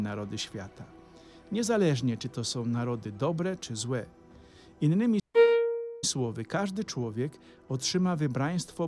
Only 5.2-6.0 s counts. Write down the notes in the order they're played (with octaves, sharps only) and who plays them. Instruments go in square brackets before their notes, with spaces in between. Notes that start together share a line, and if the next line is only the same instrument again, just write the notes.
[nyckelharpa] A#4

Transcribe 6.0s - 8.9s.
słowy, każdy człowiek otrzyma wybraństwo